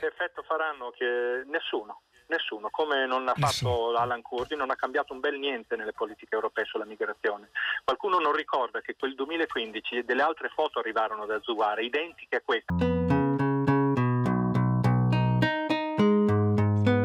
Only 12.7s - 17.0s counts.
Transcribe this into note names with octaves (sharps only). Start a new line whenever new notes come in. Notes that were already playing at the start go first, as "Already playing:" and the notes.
Already playing: F2
B3
C#3
C#3
C#3
B2
B1
B1
B1
D#4
D#4
D#4
G#3
G#2
G#2
B3